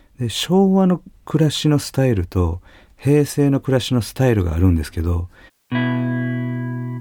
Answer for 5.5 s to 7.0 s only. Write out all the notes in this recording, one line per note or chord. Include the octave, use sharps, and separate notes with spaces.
B2 E4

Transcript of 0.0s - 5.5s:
で昭和の暮らしのスタイルと平成の暮らしのスタイルがあるんですけど、